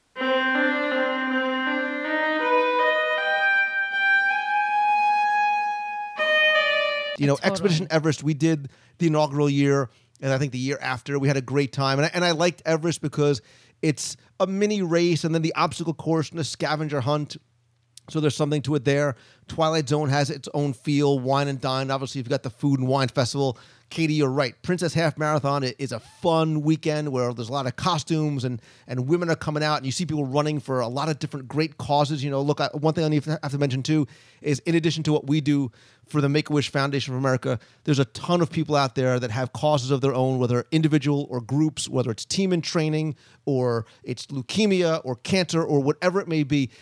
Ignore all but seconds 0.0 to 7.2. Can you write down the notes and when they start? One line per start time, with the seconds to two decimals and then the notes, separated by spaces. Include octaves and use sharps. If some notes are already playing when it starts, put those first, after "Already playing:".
0.17 C4
0.55 D4
0.91 C4
1.29 C4
1.67 D4
2.05 D#4
2.41 B4
2.79 D#5
3.18 G5
3.93 G5
4.30 G#5
6.17 D#5
6.55 D5